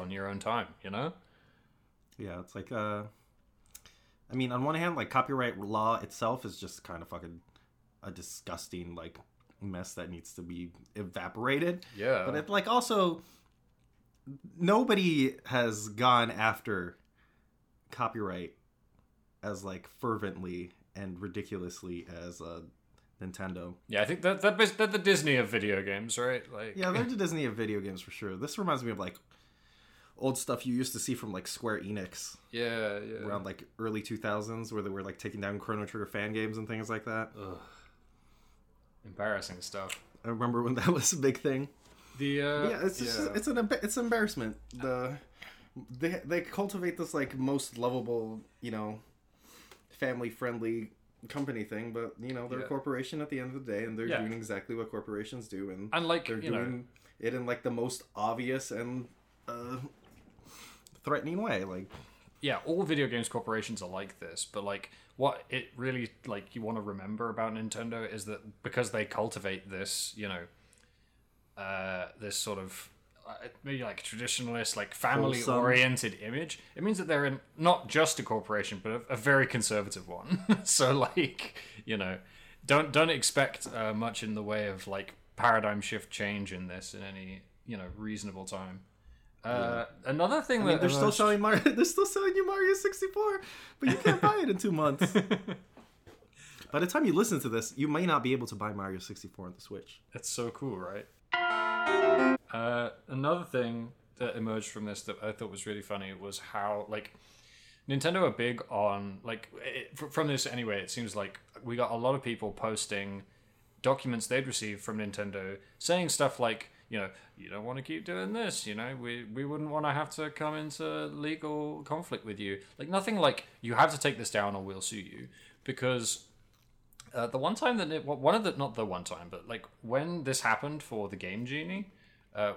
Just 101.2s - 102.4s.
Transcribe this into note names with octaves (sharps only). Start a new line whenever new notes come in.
F4 F5 B5
A3
D#4 F#4 G4
E2 E5
F3 C4